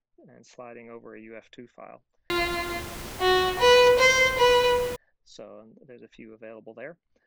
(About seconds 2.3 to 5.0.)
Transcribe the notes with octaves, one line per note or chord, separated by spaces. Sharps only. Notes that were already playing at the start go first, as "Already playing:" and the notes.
Already playing: F4
F#4
B4
C5
B4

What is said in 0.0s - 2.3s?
and sliding over a UF2 file.